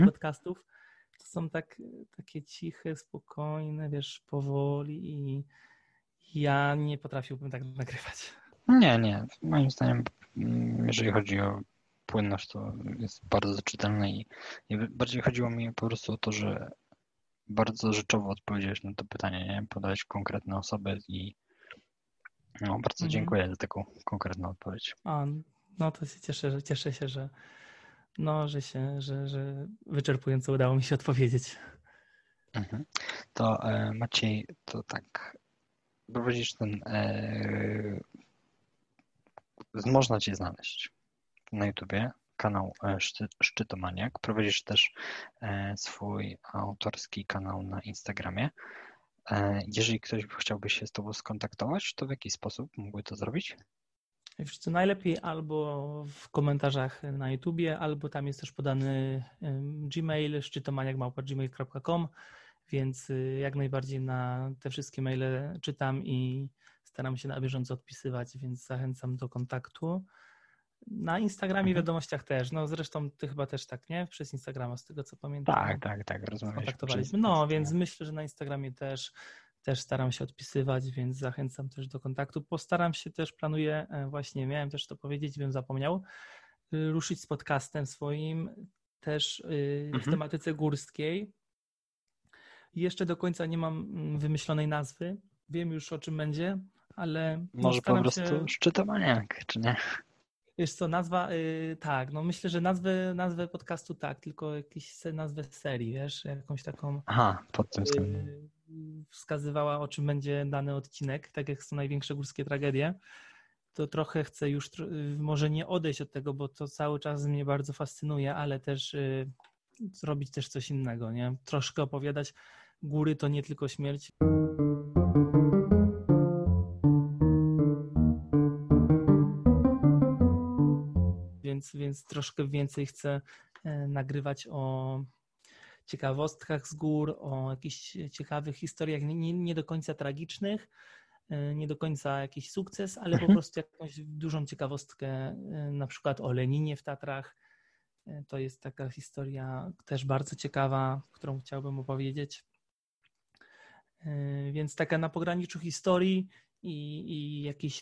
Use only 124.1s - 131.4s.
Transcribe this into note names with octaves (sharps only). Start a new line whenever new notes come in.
F2 D#3
D3
F2 F3
D3
D3 D#3
G3
F2 G#3
D3 F3
F2
D3
D#2 D#3
D3
D#2
D3
D#2 D3
D#3
D3 G3
D#2 B3
C4
D3 D4
C4
F2 B3
D3
F2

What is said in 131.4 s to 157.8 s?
więc, więc troszkę więcej chcę E, nagrywać o ciekawostkach z gór, o jakichś ciekawych historiach, nie, nie do końca tragicznych, e, nie do końca jakiś sukces, ale po mhm. prostu jakąś dużą ciekawostkę, e, na przykład o Leninie w Tatrach. To jest taka historia też bardzo ciekawa, którą chciałbym opowiedzieć. Więc taka na pograniczu historii i, i jakichś